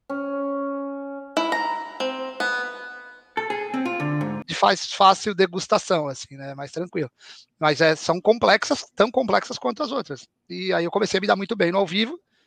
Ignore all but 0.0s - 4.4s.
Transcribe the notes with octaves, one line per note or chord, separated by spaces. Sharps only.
C#4
E4
A#5
C4
B3
A4
G#4
C4
F4
D3
G#2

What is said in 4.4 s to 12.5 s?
de faz, fácil degustação, assim, né? Mais tranquilo. Mas é, são complexas, tão complexas quanto as outras. E aí eu comecei a me dar muito bem no ao vivo